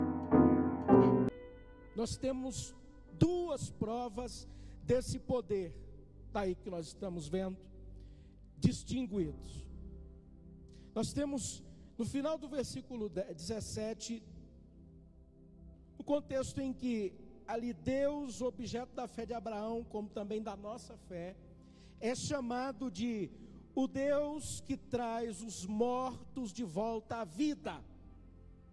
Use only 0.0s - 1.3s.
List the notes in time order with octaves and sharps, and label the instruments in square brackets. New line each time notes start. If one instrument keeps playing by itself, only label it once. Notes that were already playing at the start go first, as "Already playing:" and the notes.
Already playing: [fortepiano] F2 D#3 B3
F2 D#3 B3 F4
B1 B2 G3 C4 G4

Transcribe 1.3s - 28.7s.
Nós temos duas provas desse poder. Está aí que nós estamos vendo, distinguidos. Nós temos no final do versículo 17, o contexto em que ali Deus, objeto da fé de Abraão, como também da nossa fé, é chamado de o Deus que traz os mortos de volta à vida.